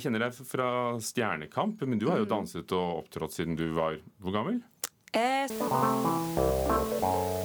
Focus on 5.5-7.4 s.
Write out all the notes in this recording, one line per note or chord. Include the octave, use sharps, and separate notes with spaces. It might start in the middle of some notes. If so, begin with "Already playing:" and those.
Already playing: A3
B3 D4
C3 B3
A3 C4
E3
C2
D4
A3 C4 E4
B4 D5
F#2
A4 C5